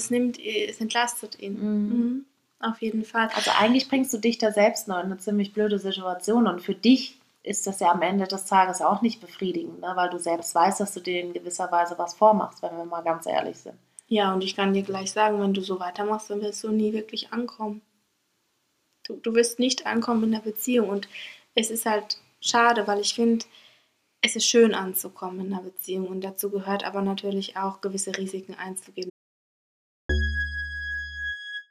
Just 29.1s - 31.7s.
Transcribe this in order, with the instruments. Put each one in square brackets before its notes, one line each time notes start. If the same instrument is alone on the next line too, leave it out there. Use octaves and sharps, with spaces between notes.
[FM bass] D2 [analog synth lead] G#6